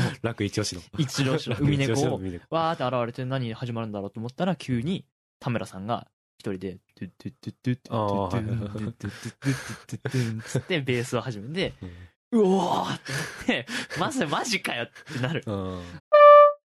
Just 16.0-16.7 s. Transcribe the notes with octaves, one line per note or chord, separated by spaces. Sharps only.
D5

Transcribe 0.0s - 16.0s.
楽一押しの。一押しの海猫わーって現れて何始まるんだろうと思ったら、急に田村さんが一人で、トゥットゥットゥットゥットゥットゥットゥットゥットゥットゥットゥットゥットゥッつってベースを始めて、うおーってなって、マジでマジかよってなるうん